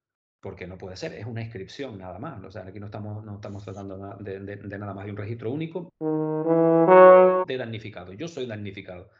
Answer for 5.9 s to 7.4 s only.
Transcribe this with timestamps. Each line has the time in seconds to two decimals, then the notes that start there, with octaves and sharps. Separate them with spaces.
6.01 D#3
6.45 E3
6.87 F#3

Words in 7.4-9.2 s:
de damnificado. Yo soy damnificado.